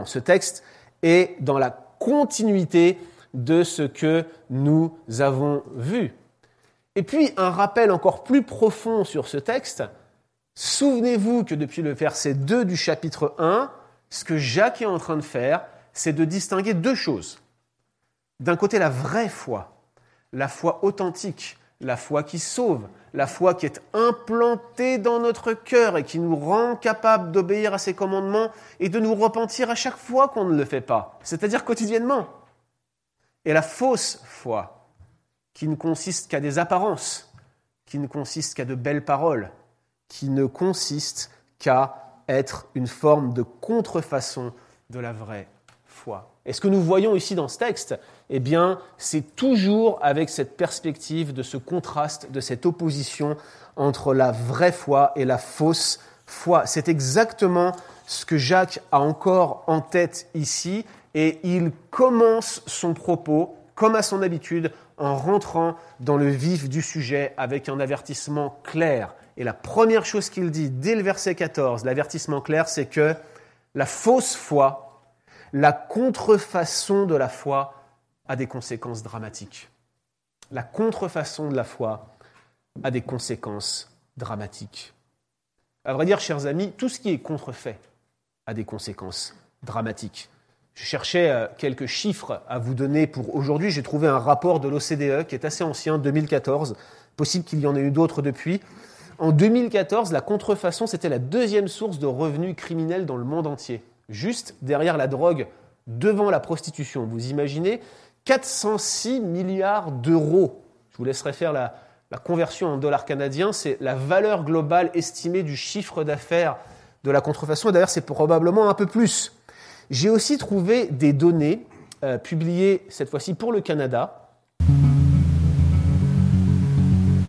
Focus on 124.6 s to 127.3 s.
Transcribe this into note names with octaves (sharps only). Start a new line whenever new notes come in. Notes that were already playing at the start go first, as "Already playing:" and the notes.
Already playing: E2
C#3
C#3 B3
E2
E2 F#3
C#3
C#3 E3
E2
F#2 F#3
C#3
C#3
F#2
F#2
C#3
C#3
F#2
F#2
C#3